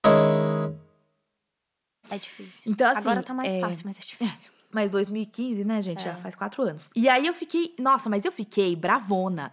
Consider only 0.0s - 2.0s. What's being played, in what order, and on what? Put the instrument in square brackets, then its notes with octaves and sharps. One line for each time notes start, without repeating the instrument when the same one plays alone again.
[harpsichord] D#3 G#3 C#4 E4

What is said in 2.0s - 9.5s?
É difícil. Então, assim, Agora tá mais é- fácil, mas é difícil. Mas 2015, né, gente? Já É. faz quatro anos. E aí eu fiquei, nossa, mas eu fiquei bravona.